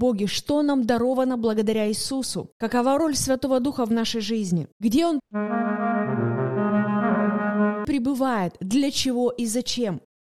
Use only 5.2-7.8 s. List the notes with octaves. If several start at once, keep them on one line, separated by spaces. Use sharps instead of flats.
G#3
A#3
G#3
A#3
G#3
C3
A#2
C3
G#3
G#3
G#3
A#3
F#3
G#3
G#3
G#3